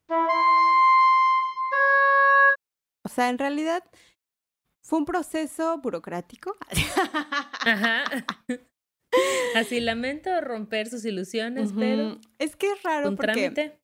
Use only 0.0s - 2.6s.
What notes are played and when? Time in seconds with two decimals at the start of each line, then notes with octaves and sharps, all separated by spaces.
0.10 E4
0.29 C6
1.72 C#5